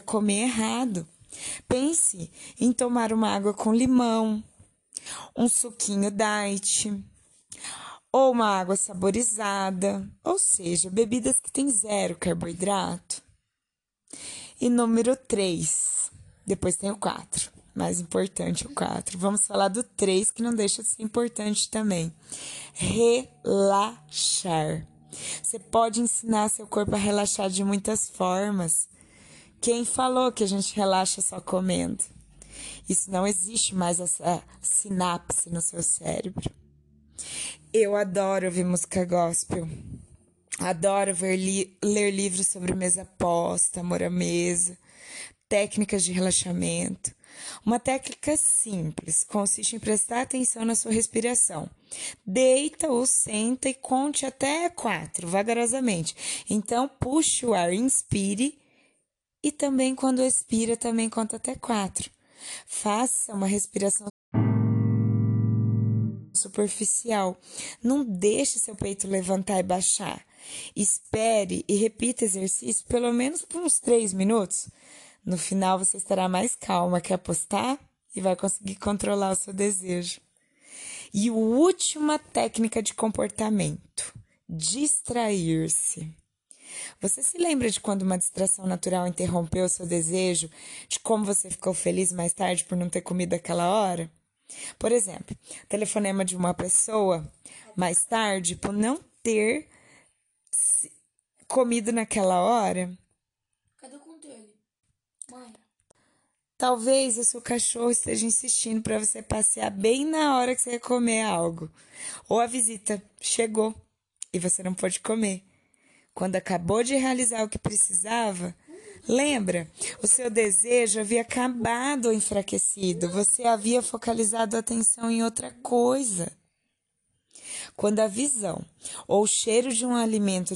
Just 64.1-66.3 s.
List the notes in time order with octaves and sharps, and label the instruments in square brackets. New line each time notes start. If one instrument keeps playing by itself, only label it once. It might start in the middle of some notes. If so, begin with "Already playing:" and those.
[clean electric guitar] A2 C3 D#3 G3 A3 A#3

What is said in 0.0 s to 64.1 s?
comer errado. Pense em tomar uma água com limão, um suquinho diet ou uma água saborizada, ou seja, bebidas que têm zero carboidrato. E número 3, depois tem o 4, mais importante o 4. Vamos falar do 3 que não deixa de ser importante também. Relaxar. Você pode ensinar seu corpo a relaxar de muitas formas. Quem falou que a gente relaxa só comendo? Isso não existe mais essa sinapse no seu cérebro. Eu adoro ouvir música gospel. Adoro ver li ler livros sobre mesa posta, amor à mesa, técnicas de relaxamento. Uma técnica simples consiste em prestar atenção na sua respiração. Deita ou senta e conte até quatro, vagarosamente. Então, puxe o ar, inspire e também quando expira, também conta até quatro. Faça uma respiração